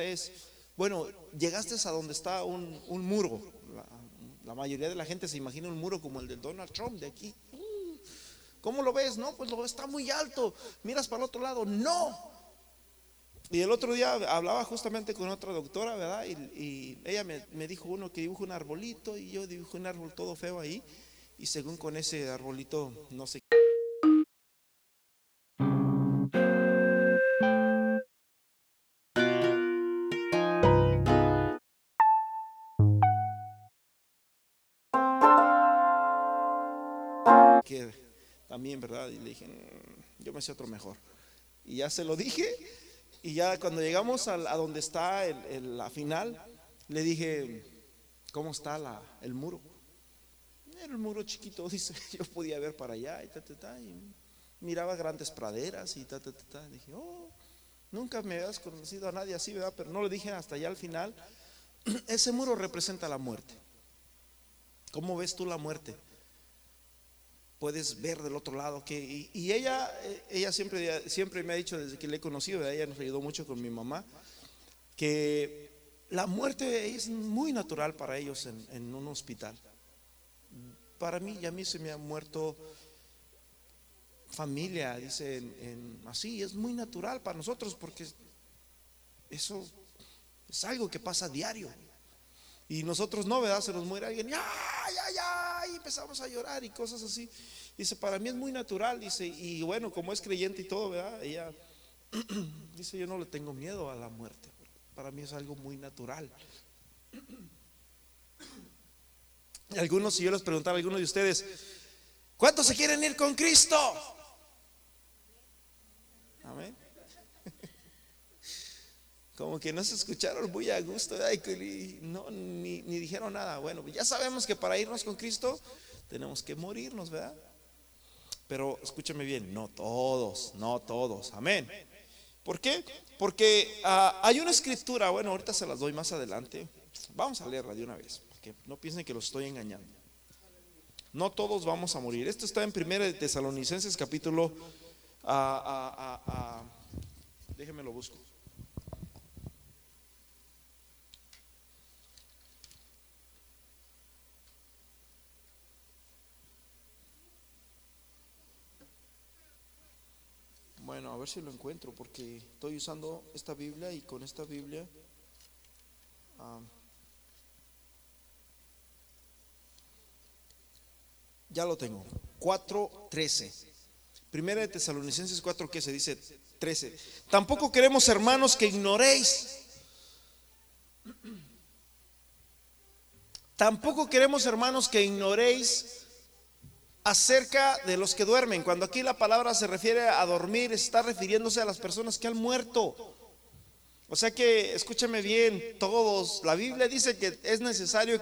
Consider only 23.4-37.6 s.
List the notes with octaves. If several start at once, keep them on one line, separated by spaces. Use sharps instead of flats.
A#4
D#4
C2 C#3 G4
F#3 A#3 C4 C5
A3 G5
B2 F4 D6 F#6
F4 A#4
A#4
F3 D#4 G#5
C2 G2 B4 A#5
B3 D#4 F4 G#4 A4 B4
A5
G#2
F#5
C4
C4 D4 A4 C6
F5
A#3 C4 C#4 F4